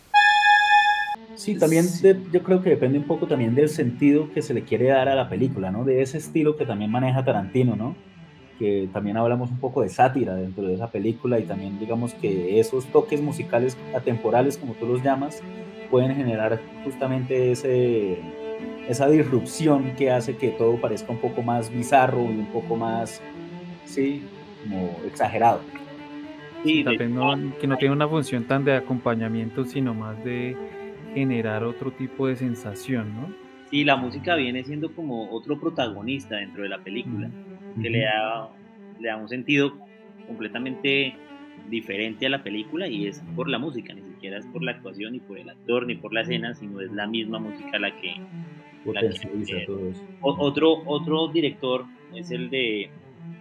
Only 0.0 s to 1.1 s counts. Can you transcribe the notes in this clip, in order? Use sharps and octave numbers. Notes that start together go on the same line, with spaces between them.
G#5 A6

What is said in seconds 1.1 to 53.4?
Sí, también Sí. de- yo creo que depende un poco también del sentido que se le quiere dar a la película, ¿no? De ese estilo que también maneja Tarantino, ¿no? Que también hablamos un poco de sátira dentro de esa película y también digamos que esos toques musicales atemporales, como tú los llamas, pueden generar justamente ese, esa disrupción que hace que todo parezca un poco más bizarro y un poco más, sí, como exagerado. Sí, Tal vez no, que no tiene una función tan de acompañamiento, sino más de generar otro tipo de sensación, ¿no? sí, la música viene siendo como otro protagonista dentro de la película, que le da, le da un sentido completamente diferente a la película y es por la música, ni siquiera es por la actuación, ni por el actor, ni por la escena, sino es la misma música la que... Potencializa que-. O- otro, otro director es el de,